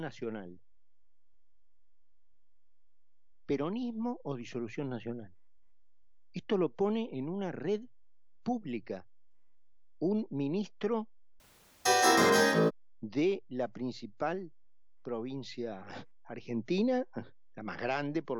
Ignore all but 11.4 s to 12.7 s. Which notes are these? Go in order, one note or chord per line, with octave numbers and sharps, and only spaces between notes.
F#4 G4 B4 D5
C4 E4 F#4 G4 A#4 F5
F#2 G#3 A#3 C5 F5
C#4 D#4 C#5 G5
A1